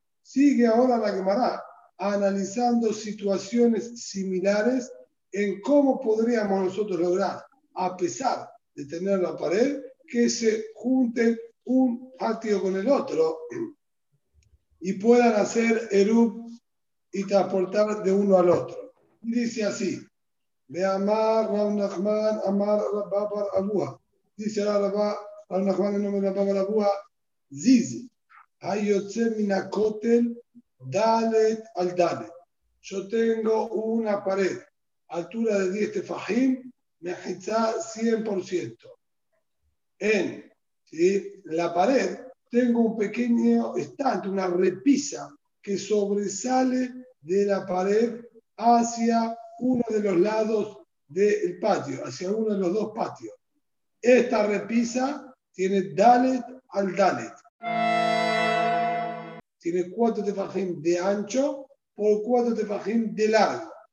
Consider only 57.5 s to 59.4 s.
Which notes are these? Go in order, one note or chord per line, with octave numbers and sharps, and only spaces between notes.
E3 A3 E5 F5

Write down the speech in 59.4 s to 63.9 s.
tiene cuatro tefajim de ancho por cuatro tefajim de largo.